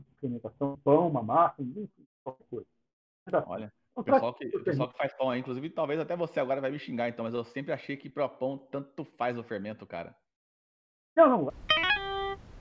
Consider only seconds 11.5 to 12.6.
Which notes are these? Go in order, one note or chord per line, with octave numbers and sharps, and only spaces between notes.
D#5
E4
F#4
G#5
G4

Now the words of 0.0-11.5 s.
fermentação, pão, uma massa, enfim, qualquer coisa. Olha, o pessoal, que, o pessoal que faz pão aí, inclusive, talvez até você agora vai me xingar, então, mas eu sempre achei que para pão tanto faz o fermento, cara. Não, não.